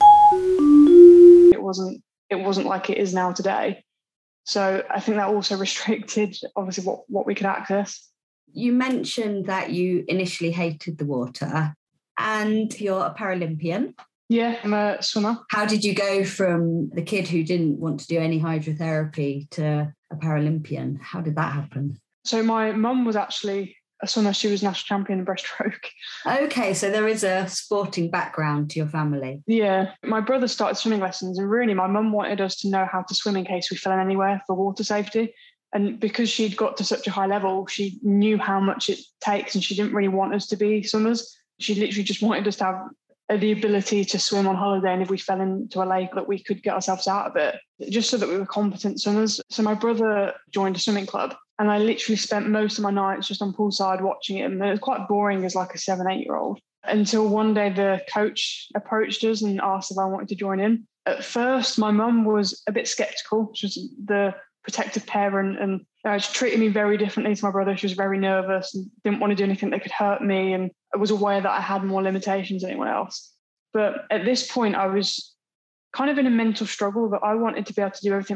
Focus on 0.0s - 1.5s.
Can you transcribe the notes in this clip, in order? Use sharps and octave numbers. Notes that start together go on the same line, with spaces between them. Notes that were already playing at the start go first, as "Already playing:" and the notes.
G#5
F#4
D4
F4